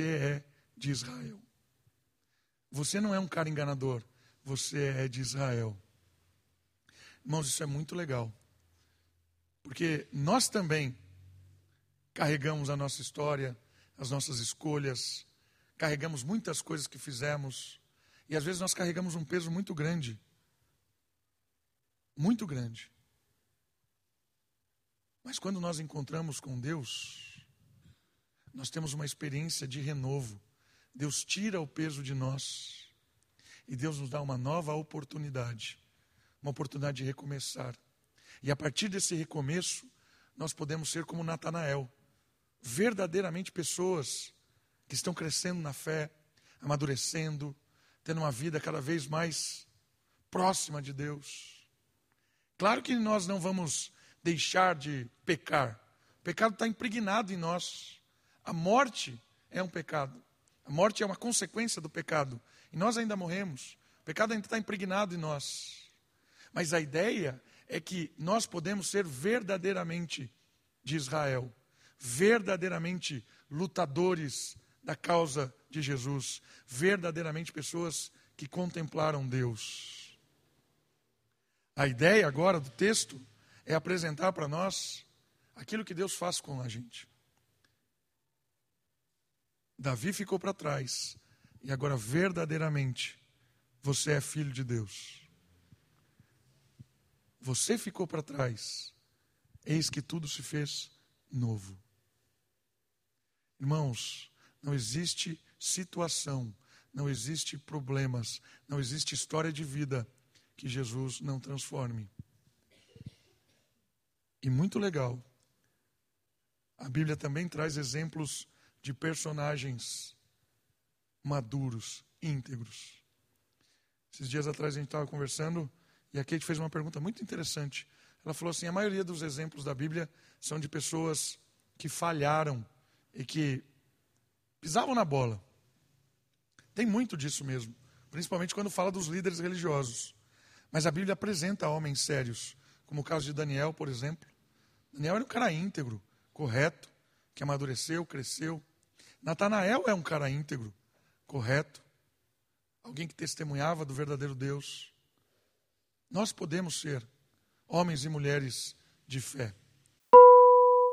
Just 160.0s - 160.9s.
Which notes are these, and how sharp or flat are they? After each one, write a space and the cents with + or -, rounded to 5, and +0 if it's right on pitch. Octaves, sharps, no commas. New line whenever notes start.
B4 +0 B5 +0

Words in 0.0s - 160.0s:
é de Israel. Você não é um cara enganador, você é de Israel. Irmãos, isso é muito legal, porque nós também carregamos a nossa história, as nossas escolhas, carregamos muitas coisas que fizemos, e às vezes nós carregamos um peso muito grande. Muito grande. Mas quando nós encontramos com Deus, nós temos uma experiência de renovo. Deus tira o peso de nós. E Deus nos dá uma nova oportunidade uma oportunidade de recomeçar. E a partir desse recomeço, nós podemos ser como Natanael verdadeiramente pessoas que estão crescendo na fé, amadurecendo, tendo uma vida cada vez mais próxima de Deus. Claro que nós não vamos deixar de pecar. O pecado está impregnado em nós. A morte é um pecado. A morte é uma consequência do pecado. E nós ainda morremos. O pecado ainda está impregnado em nós. Mas a ideia é que nós podemos ser verdadeiramente de Israel, verdadeiramente lutadores da causa de Jesus, verdadeiramente pessoas que contemplaram Deus. A ideia agora do texto é apresentar para nós aquilo que Deus faz com a gente. Davi ficou para trás e agora verdadeiramente você é filho de Deus. Você ficou para trás, eis que tudo se fez novo. Irmãos, não existe situação, não existe problemas, não existe história de vida que Jesus não transforme. E muito legal, a Bíblia também traz exemplos de personagens maduros, íntegros. Esses dias atrás a gente estava conversando e a Kate fez uma pergunta muito interessante. Ela falou assim: a maioria dos exemplos da Bíblia são de pessoas que falharam e que pisavam na bola. Tem muito disso mesmo, principalmente quando fala dos líderes religiosos. Mas a Bíblia apresenta homens sérios, como o caso de Daniel, por exemplo. Daniel era um cara íntegro, correto, que amadureceu, cresceu. Natanael é um cara íntegro, correto, alguém que testemunhava do verdadeiro Deus. Nós podemos ser homens e mulheres de fé.